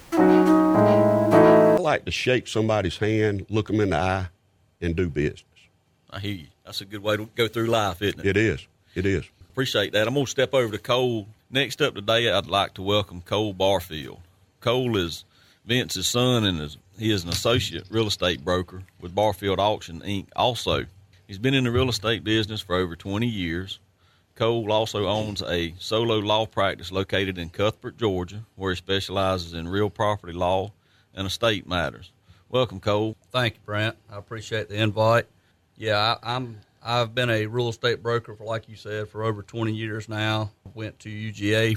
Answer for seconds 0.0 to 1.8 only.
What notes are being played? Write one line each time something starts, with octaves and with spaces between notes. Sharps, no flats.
E4
F#3 C#4 D#4 F#4
D#4
A2 G#3 D#4 E4
E3 A3 D#4 E4 F#4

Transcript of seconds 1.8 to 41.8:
like to shake somebody's hand, look them in the eye, and do business. I hear you. That's a good way to go through life, isn't it? It is. It is. Appreciate that. I'm going to step over to Cole. Next up today, I'd like to welcome Cole Barfield. Cole is Vince's son, and is, he is an associate real estate broker with Barfield Auction Inc. Also, he's been in the real estate business for over 20 years. Cole also owns a solo law practice located in Cuthbert, Georgia, where he specializes in real property law and estate matters. Welcome, Cole. Thank you, Brant. I appreciate the invite. Yeah, I, am I've been a real estate broker for, like you said, for over 20 years now. Went to UGA